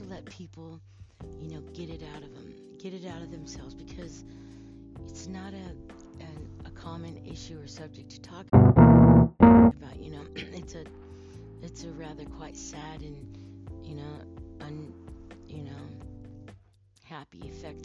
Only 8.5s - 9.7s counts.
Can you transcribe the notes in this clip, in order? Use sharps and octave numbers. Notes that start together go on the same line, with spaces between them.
D2 G2 B2
D2 B2 E3 A#3
G#1 F2 A#3